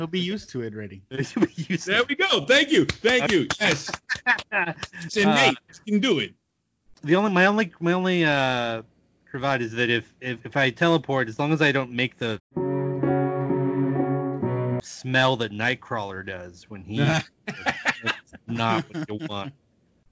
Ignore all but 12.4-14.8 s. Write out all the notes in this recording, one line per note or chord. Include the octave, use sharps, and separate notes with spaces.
C#3 F#3
C#3 C#4 F#4
F#3
C#4 F#4
B2 F#3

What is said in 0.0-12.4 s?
He'll be used to it already. There we go. Thank you, thank you. Yes, it's innate. you can do it. the only my only my only uh provide is that if, if if I teleport, as long as I don't make the